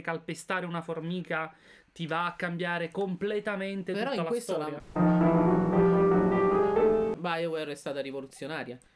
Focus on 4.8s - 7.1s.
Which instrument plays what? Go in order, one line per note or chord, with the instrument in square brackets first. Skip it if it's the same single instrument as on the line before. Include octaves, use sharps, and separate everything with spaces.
[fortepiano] D#3 F3 D#4
E3 E4
A#1
F#3 F#4
F3 G3 G4
G3 G4
A#1 F#3 F#4
G3 G4
G3 G#3 G#4
A3 A4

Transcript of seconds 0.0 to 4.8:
calpestare una formica, ti va a cambiare completamente Però tutta in la questo la storia?